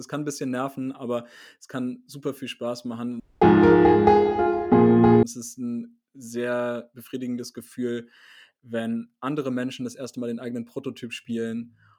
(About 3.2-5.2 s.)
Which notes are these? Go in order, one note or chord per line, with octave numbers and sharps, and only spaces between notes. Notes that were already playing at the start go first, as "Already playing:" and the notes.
G#2 F3 G#4
A#4
G#4
G#4
F4
A#2 F3 G#4
G#4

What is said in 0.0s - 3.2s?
Es kann ein bisschen nerven, aber es kann super viel Spaß machen.